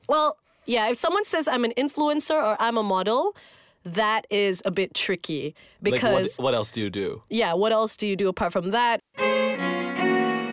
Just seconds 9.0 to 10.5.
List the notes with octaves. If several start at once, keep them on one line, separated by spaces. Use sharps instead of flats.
A3 G#4 C5 C#5
F#3 B3 C#4 F4
E3 A3 A#3 C#4 F#4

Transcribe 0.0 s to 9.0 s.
Well, yeah, if someone says I'm an influencer or I'm a model, that is a bit tricky Like, because what, what else do you do? yeah, what else do you do apart from that?